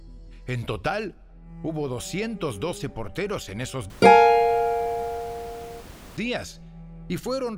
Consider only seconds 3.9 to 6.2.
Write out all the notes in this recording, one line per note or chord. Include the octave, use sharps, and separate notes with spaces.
A#4 F5 G#5